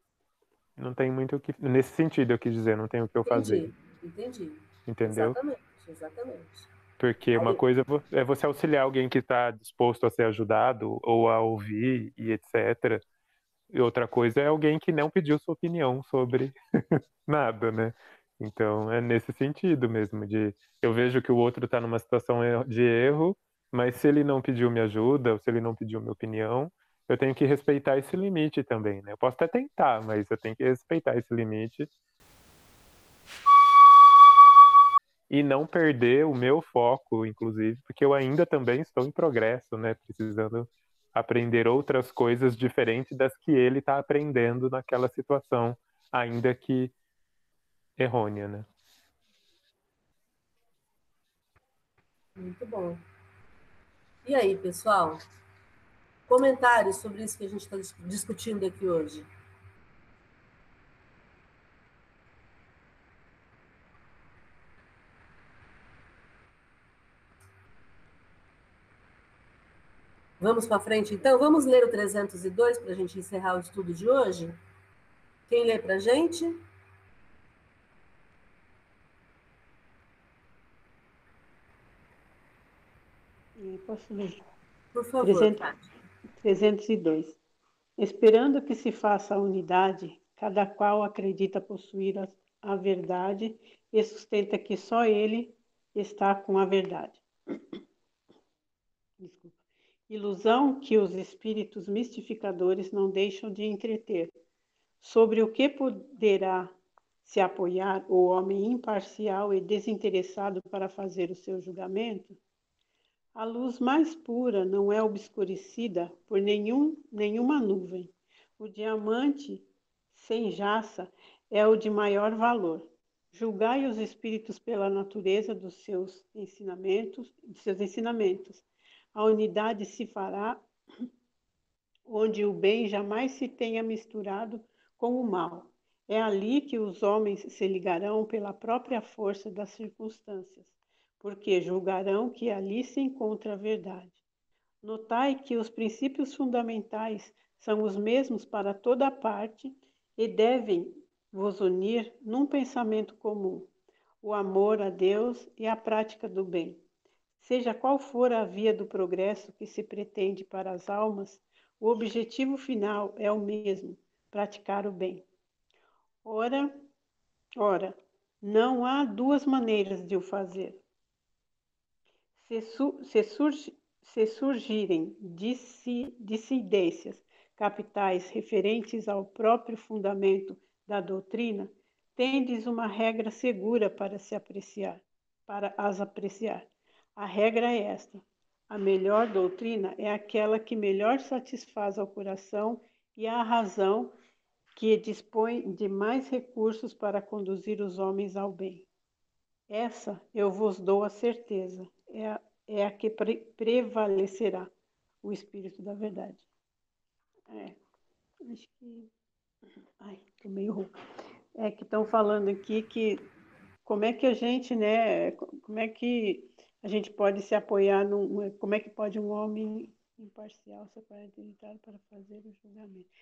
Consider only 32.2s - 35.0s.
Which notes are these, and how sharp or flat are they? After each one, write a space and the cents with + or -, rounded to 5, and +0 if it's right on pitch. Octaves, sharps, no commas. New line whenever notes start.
C#6 +40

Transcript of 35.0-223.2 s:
e não perder o meu foco, inclusive, porque eu ainda também estou em progresso, né? Precisando aprender outras coisas diferentes das que ele está aprendendo naquela situação, ainda que errônea, né? Muito bom. E aí, pessoal? Comentários sobre isso que a gente está discutindo aqui hoje? Vamos para frente, então? Vamos ler o 302 para a gente encerrar o estudo de hoje? Quem lê para a gente? Posso ler? Por favor. 300, 302. Esperando que se faça a unidade, cada qual acredita possuir a, a verdade e sustenta que só ele está com a verdade. Desculpa ilusão que os espíritos mistificadores não deixam de entreter, sobre o que poderá se apoiar o homem imparcial e desinteressado para fazer o seu julgamento? A luz mais pura não é obscurecida por nenhum, nenhuma nuvem. O diamante sem jaça é o de maior valor. Julgai os espíritos pela natureza dos seus ensinamentos, de seus ensinamentos a unidade se fará onde o bem jamais se tenha misturado com o mal. É ali que os homens se ligarão pela própria força das circunstâncias, porque julgarão que ali se encontra a verdade. Notai que os princípios fundamentais são os mesmos para toda parte e devem vos unir num pensamento comum, o amor a Deus e a prática do bem. Seja qual for a via do progresso que se pretende para as almas, o objetivo final é o mesmo: praticar o bem. Ora, ora, não há duas maneiras de o fazer. Se, su se, surgi se surgirem dissidências capitais referentes ao próprio fundamento da doutrina, tendes uma regra segura para se apreciar, para as apreciar. A regra é esta: a melhor doutrina é aquela que melhor satisfaz ao coração e à razão que dispõe de mais recursos para conduzir os homens ao bem. Essa eu vos dou a certeza, é a, é a que pre prevalecerá o Espírito da Verdade. É, acho que. Ai, tô meio rouca. É que estão falando aqui que como é que a gente, né, como é que a gente pode se apoiar num. Como é que pode um homem imparcial ser qualificado para fazer o julgamento?